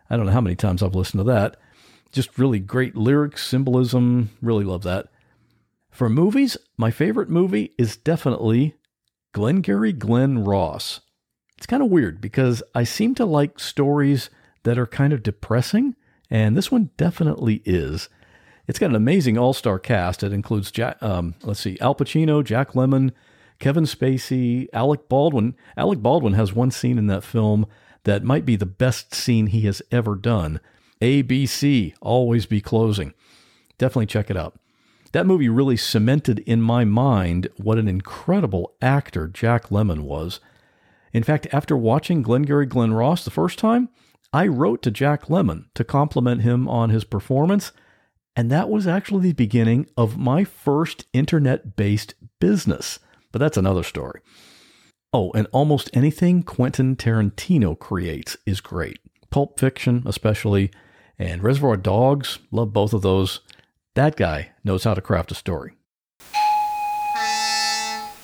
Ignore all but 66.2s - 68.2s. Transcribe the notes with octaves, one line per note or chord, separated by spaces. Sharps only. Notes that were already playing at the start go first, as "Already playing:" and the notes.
G#5
A3 A5